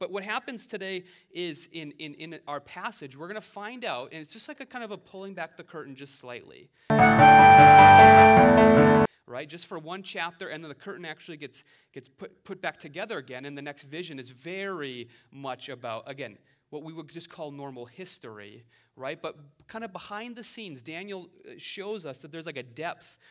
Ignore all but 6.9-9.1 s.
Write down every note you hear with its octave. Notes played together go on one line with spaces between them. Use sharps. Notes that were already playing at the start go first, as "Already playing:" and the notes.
Already playing: D3 A3
A1 F#5
D3 G5
G2
D3
G2
A3
A3
E2
A3
D3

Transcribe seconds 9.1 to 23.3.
right? Just for one chapter, and then the curtain actually gets, gets put, put back together again, and the next vision is very much about, again, what we would just call normal history, right? But kind of behind the scenes, Daniel uh, shows us that there's like a depth